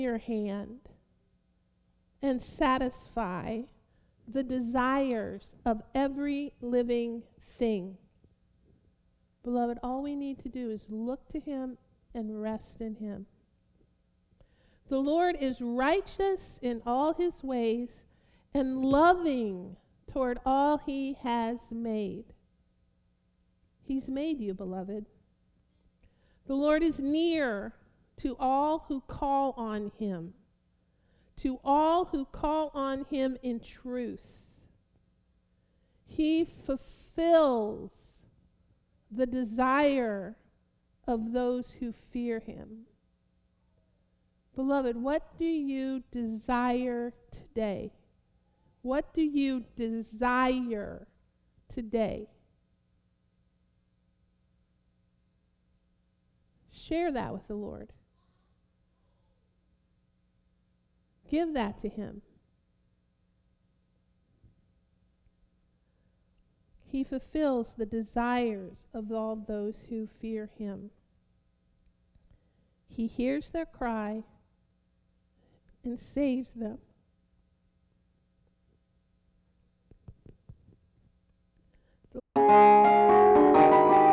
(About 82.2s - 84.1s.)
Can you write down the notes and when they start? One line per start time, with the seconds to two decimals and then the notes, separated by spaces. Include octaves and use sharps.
82.36 C#3
82.48 G#3
82.84 F5
83.09 F#4
83.35 D3
83.54 D#3
83.71 B5
83.89 G4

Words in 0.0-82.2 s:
your hand and satisfy the desires of every living thing. Beloved, all we need to do is look to Him and rest in Him. The Lord is righteous in all his ways and loving toward all he has made. He's made you, beloved. The Lord is near to all who call on him, to all who call on him in truth. He fulfills the desire of those who fear him. Beloved, what do you desire today? What do you desire today? Share that with the Lord. Give that to Him. He fulfills the desires of all those who fear Him. He hears their cry and saves them. The